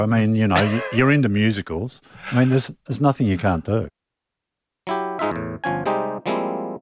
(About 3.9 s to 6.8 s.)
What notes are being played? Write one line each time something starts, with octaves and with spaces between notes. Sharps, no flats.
F#3 E4 G4
G#2 G#3 D#4 F4 E5
E2 A2
G1 F3 C#4 G#5
C3 G3 G#3 C4 D#4 G4
F3 G3 G#3 A#3 C4 E4